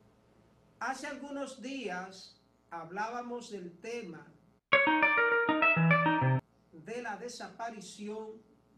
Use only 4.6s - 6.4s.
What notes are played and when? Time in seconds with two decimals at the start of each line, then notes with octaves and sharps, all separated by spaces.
4.73 C#5
4.87 D#4
5.03 D5
5.17 A#4
5.32 A#4
5.49 D#4
5.62 E5
5.76 E3
5.91 D5
6.06 D#4
6.21 C3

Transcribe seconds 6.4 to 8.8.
de la desaparición